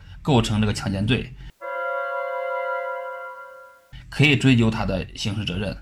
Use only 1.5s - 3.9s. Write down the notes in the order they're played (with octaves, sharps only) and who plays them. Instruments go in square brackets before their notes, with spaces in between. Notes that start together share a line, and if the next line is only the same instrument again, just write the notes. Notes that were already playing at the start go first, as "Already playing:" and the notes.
[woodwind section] C5 C#5 F5 B5